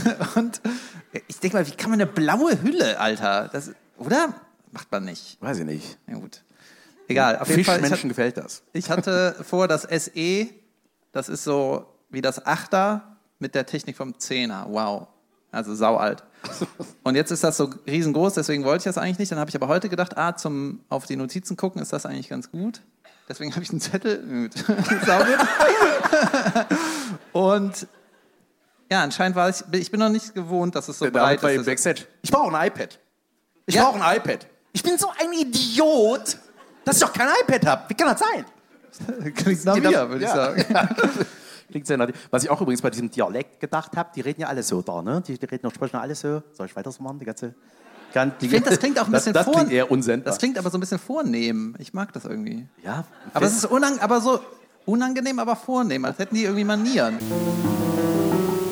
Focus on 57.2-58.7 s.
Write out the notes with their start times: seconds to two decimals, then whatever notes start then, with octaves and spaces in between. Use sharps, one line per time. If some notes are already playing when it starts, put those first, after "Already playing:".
Already playing: A2
57.31 F3
57.47 F3
57.64 G#2
57.81 E3
57.97 E3
58.14 G3
58.32 F#3
58.49 F#3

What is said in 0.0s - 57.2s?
Und ich denke mal, wie kann man eine blaue Hülle, Alter? Das, oder? Macht man nicht. Weiß ich nicht. Ja, gut. Egal, auf jeden Fall. Hat- gefällt das. ich hatte vor das SE, das ist so wie das Achter mit der Technik vom Zehner. Wow. Also sau alt. Und jetzt ist das so riesengroß, deswegen wollte ich das eigentlich nicht. Dann habe ich aber heute gedacht, ah, zum auf die Notizen gucken ist das eigentlich ganz gut. Deswegen habe ich einen Zettel. Und ja, anscheinend war ich, ich bin noch nicht gewohnt, dass es so Der breit David ist. Backstage. Ich brauche ein iPad. Ich Ja. brauche ein iPad. Ich bin so ein Idiot, dass ich doch kein iPad habe. Wie kann das sein? Klingt nach mir, würde ich Ja. sagen. Klingt sehr nach Was ich auch übrigens bei diesem Dialekt gedacht habe, die reden ja alle so da, ne? Die, die reden und sprechen alle so. Soll ich weitermachen? Die ganze. Gan- Die, Ich finde, das klingt auch ein bisschen Das, das vor- klingt eher unsendbar. Das klingt aber so ein bisschen vornehm. Ich mag das irgendwie. ja, Aber es ist unang aber so unangenehm, aber vornehm, als hätten die irgendwie Manieren.